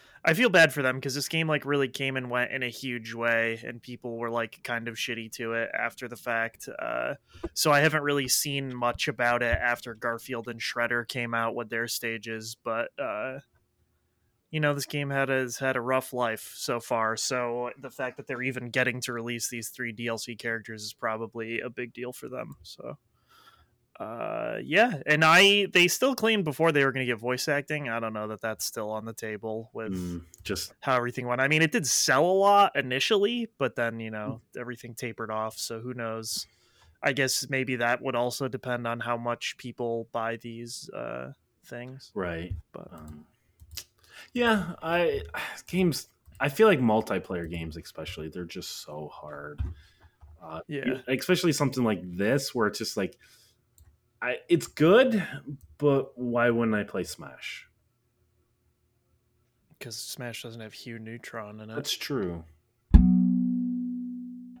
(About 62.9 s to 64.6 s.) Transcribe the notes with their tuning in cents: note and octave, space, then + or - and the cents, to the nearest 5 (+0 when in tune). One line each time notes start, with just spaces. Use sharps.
F#3 +0 B3 +0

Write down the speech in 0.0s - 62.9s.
I feel bad for them because this game like really came and went in a huge way, and people were like kind of shitty to it after the fact. Uh, so I haven't really seen much about it after Garfield and Shredder came out with their stages, but uh, you know this game had has had a rough life so far. So the fact that they're even getting to release these three DLC characters is probably a big deal for them. So uh yeah and i they still claimed before they were going to get voice acting i don't know that that's still on the table with Mm, just how everything went i mean it did sell a lot initially but then you know everything tapered off so who knows i guess maybe that would also depend on how much people buy these uh things right. but Um, yeah, I games. I feel like multiplayer games, especially, they're just so hard. Uh, Yeah. especially something like this, where it's just like, I it's good, but why wouldn't I play Smash? because smash doesn't have hugh neutron in it That's true.